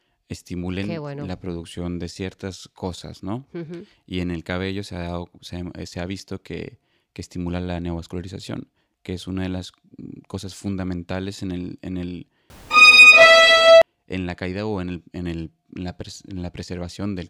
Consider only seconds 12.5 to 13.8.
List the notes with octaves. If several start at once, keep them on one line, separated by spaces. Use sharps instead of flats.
D#6
E5